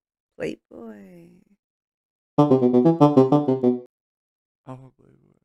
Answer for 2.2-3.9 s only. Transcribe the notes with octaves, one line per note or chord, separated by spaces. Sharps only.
D3
C3
B2
B2
E3
D3
C3
D3
C3
B2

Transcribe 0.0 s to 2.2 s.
Playboy.